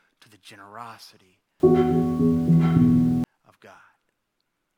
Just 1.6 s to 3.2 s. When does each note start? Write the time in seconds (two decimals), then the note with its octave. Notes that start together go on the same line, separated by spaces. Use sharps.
1.63 E2 F#4
1.90 E2
2.19 E2
2.48 E3
2.76 B1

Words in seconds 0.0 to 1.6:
to the generosity